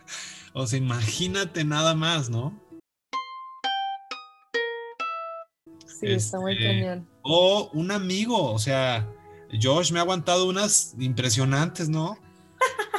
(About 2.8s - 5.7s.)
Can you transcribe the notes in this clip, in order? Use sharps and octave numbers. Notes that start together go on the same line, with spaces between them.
C6
G5
D#6
A#4
E5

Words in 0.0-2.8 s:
o sea, imagínate nada más, ¿no?